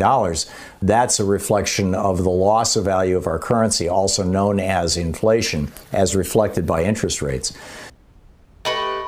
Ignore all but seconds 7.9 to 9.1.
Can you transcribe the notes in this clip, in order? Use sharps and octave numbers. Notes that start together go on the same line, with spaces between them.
A3 G4 B4 D#5 B5 C#6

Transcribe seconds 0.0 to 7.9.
dollars. That's a reflection of the loss of value of our currency, also known as inflation, as reflected by interest rates.